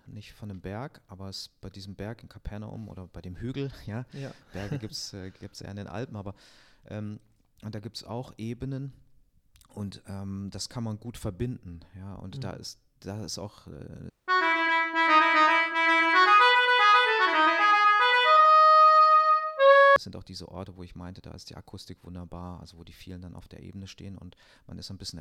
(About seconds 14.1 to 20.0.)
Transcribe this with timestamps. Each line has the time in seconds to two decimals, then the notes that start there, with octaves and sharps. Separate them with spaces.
14.28 F#4
14.41 E4
14.54 E4
14.67 E4
14.94 E4
15.08 D#4
15.20 E4
15.34 D#4
15.48 E4
15.73 E4
15.87 E4
16.01 E4
16.14 F#4
16.26 G#4
16.40 B4
16.54 B4
16.67 B4
16.79 G#4
16.94 B4
17.07 A4
17.20 F#4
17.27 E4
17.33 D#4
17.47 E4
17.59 G#4
17.72 G#4
17.85 G#4
18.00 B4
18.13 B4
18.25 D#5
18.38 D#5
19.59 C#5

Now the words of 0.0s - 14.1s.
nicht von einem Berg, aber es bei diesem Berg in Kapernaum oder bei dem Hügel, ja, ja. Berge gibt es äh, eher in den Alpen, aber ähm, da gibt es auch Ebenen und ähm, das kann man gut verbinden, ja, und mhm. da ist da ist auch, äh,